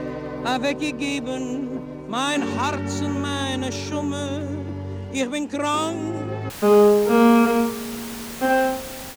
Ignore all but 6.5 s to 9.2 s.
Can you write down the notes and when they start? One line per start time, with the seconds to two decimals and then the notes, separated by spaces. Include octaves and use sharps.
6.62 G#3
7.07 A#3
8.41 C4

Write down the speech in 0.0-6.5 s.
weggegeben, mein Herz und meine Schumme. Ich bin krank,